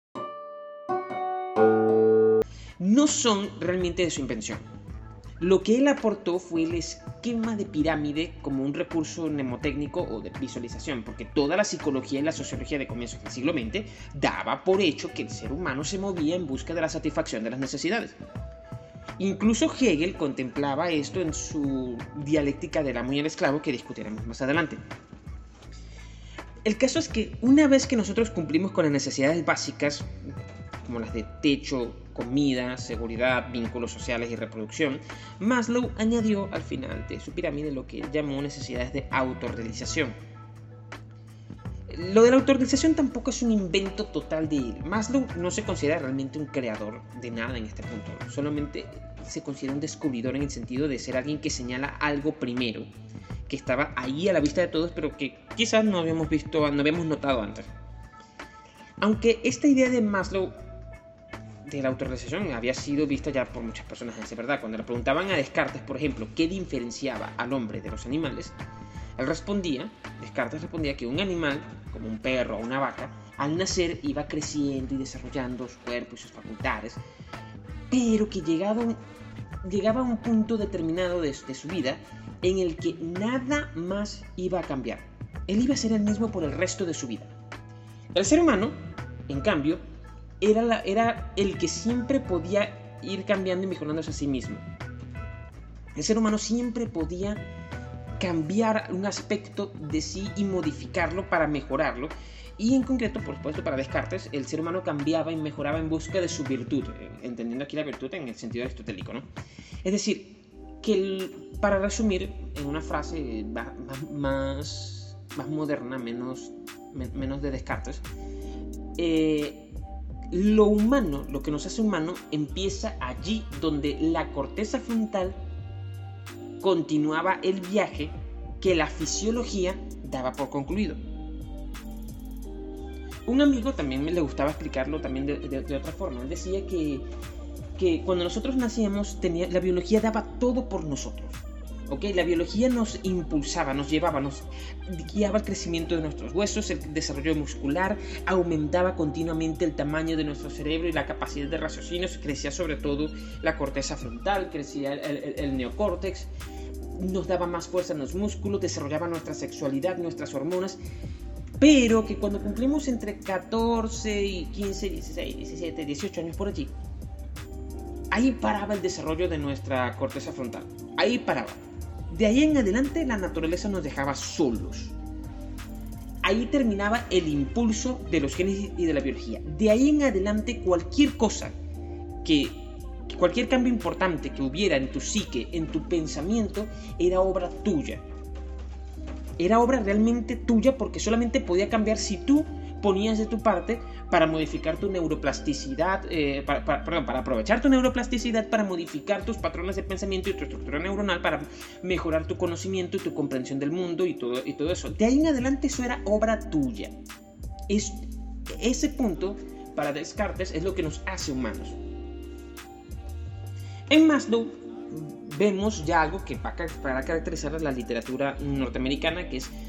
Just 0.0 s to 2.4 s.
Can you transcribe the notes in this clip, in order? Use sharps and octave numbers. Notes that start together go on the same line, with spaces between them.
D5
F#4
F#5
A2
E5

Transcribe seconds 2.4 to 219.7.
no son realmente de su invención. Lo que él aportó fue el esquema de pirámide como un recurso mnemotécnico o de visualización, porque toda la psicología y la sociología de comienzos del siglo XX daba por hecho que el ser humano se movía en busca de la satisfacción de las necesidades. Incluso Hegel contemplaba esto en su dialéctica del amo y el esclavo que discutiremos más adelante. El caso es que una vez que nosotros cumplimos con las necesidades básicas, como las de techo, comida, seguridad, vínculos sociales y reproducción, Maslow añadió al final de su pirámide lo que llamó necesidades de autorrealización. Lo de la autorrealización tampoco es un invento total de él. Maslow no se considera realmente un creador de nada en este punto, solamente se considera un descubridor en el sentido de ser alguien que señala algo primero que estaba ahí a la vista de todos, pero que quizás no habíamos visto, no habíamos notado antes. Aunque esta idea de Maslow de la autorrealización había sido vista ya por muchas personas, es verdad. Cuando le preguntaban a Descartes, por ejemplo, qué diferenciaba al hombre de los animales, él respondía, Descartes respondía que un animal, como un perro o una vaca, al nacer iba creciendo y desarrollando su cuerpo y sus facultades, pero que llegado, llegaba a un punto determinado de su vida en el que nada más iba a cambiar. Él iba a ser el mismo por el resto de su vida. El ser humano, en cambio, era, era el que siempre podía ir cambiando y mejorándose a sí mismo. El ser humano siempre podía cambiar un aspecto de sí y modificarlo para mejorarlo. Y en concreto, por supuesto, para Descartes, el ser humano cambiaba y mejoraba en busca de su virtud, eh, entendiendo aquí la virtud en el sentido aristotélico, ¿no? Es decir, que para resumir en una frase más, más, moderna, menos, menos de Descartes, eh, lo humano, lo que nos hace humano, empieza allí donde la corteza frontal continuaba el viaje que la fisiología daba por concluido. Un amigo también me le gustaba explicarlo también de otra forma. Él decía que que cuando nosotros nacíamos tenía, la biología daba todo por nosotros. ¿Ok? La biología nos impulsaba, nos llevaba, nos guiaba el crecimiento de nuestros huesos, el desarrollo muscular, aumentaba continuamente el tamaño de nuestro cerebro y la capacidad de raciocinio, crecía sobre todo la corteza frontal, crecía el, el neocórtex, nos daba más fuerza en los músculos, desarrollaba nuestra sexualidad, nuestras hormonas, pero que cuando cumplimos entre 14 y 15, 16, 17, 18 años por allí, Ahí paraba el desarrollo de nuestra corteza frontal. Ahí paraba. De ahí en adelante la naturaleza nos dejaba solos. Ahí terminaba el impulso de los genes y de la biología. De ahí en adelante cualquier cosa que cualquier cambio importante que hubiera en tu psique, en tu pensamiento, era obra tuya. Era obra realmente tuya porque solamente podía cambiar si tú ponías de tu parte para modificar tu neuroplasticidad, eh, para, perdón, para aprovechar tu neuroplasticidad para modificar tus patrones de pensamiento y tu estructura neuronal para mejorar tu conocimiento y tu comprensión del mundo y todo, y todo eso. De ahí en adelante eso era obra tuya. Es, ese punto para Descartes es lo que nos hace humanos. En Maslow vemos ya algo que va a caracterizar a la literatura norteamericana, que es